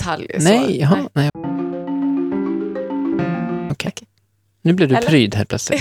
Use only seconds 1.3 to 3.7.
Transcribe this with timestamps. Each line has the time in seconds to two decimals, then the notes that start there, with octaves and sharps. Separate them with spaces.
1.35 E3
1.44 F3 C#4
1.59 F4
1.73 C5
1.87 C#4
2.02 C#4
2.17 F4
2.31 G3 C#4
2.46 E4
2.61 G#4
2.75 C5
2.90 C#4
3.05 E4
3.12 G3
3.19 E3 F3
3.34 A#3
3.49 F4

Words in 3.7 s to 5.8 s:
okej. Okej. Nu blev du Eller? pryd helt plötsligt.